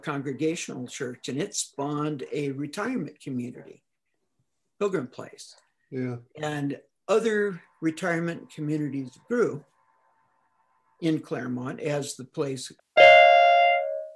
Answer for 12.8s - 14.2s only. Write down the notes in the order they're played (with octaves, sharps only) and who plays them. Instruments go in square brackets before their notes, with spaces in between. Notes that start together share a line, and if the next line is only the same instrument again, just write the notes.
[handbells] C#5 D#5 [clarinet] F5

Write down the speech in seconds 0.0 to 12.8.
congregational church, and it spawned a retirement community Pilgrim Place. Yeah. And other retirement communities grew in Claremont as the place